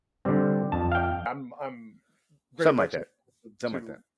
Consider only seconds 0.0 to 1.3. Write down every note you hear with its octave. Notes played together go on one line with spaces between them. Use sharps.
D3 G3 C4
F2 A5
F5
G5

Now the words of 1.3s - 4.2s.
I'm, I'm something like that. Something like